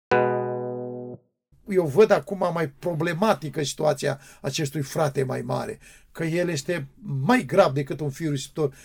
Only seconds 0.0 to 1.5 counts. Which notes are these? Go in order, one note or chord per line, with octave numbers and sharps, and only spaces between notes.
B2 G#3 B3 B4